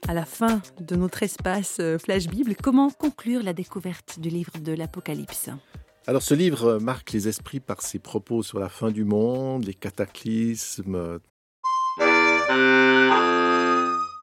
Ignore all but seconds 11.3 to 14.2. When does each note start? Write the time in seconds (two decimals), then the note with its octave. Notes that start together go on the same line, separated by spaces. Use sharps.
11.64 C6
11.99 E2 D5
12.49 C3 F#6
13.10 F2 D#6